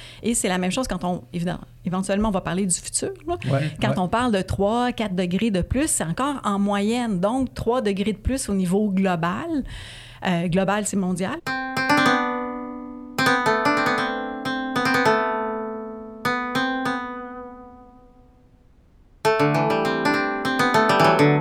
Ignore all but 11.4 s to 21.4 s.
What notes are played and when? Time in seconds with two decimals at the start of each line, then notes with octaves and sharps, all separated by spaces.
11.47 C4
11.77 C4
11.89 D4
11.97 C4
12.06 B3
13.18 C4
13.26 B3
13.46 A3
13.65 D4
13.77 C4
13.86 B3
13.98 C4
14.45 C4
14.76 B3
14.85 C4
14.94 B3
15.05 A3
16.25 B3
16.55 C4
16.85 B3
19.25 A3
19.39 D3
19.54 E3
19.70 G3
19.85 C4
20.05 D4
20.14 C4
20.45 C4
20.59 B3
20.74 A3
20.89 G3
20.99 E3 F#3
21.19 D3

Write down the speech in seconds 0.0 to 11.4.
Et c'est la même chose quand on, évidemment, éventuellement, on va parler du futur. là. Ouais, Quand ouais. on parle de 3, 4 degrés de plus, c'est encore en moyenne. Donc, 3 degrés de plus au niveau global. Euh, global, c'est mondial.